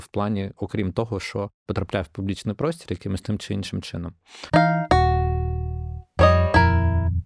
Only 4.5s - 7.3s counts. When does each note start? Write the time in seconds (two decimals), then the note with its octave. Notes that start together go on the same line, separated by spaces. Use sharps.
4.53 E3 D#4 F5
4.91 D#1 F#4
6.19 F2 F3 G3 C#5 D#5
6.54 D#1 F2 E4 A#4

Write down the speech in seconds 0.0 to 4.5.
в плані, окрім того, що потрапляє в публічний простір якимось тим чи іншим чином.